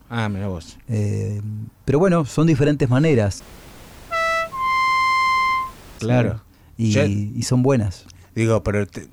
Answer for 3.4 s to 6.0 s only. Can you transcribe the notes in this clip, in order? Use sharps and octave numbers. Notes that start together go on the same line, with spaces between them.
E5
C6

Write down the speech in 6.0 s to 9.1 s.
Claro. Y, y son buenas. Digo, pero te-